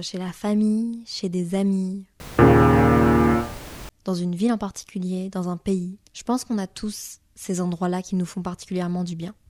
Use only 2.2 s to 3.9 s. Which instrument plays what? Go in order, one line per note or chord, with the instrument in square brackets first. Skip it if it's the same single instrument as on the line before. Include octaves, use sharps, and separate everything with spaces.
[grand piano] D#2 C#3 [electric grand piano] A#2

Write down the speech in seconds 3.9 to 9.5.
dans une ville en particulier, dans un pays. Je pense qu'on a tous ces endroits-là qui nous font particulièrement du bien.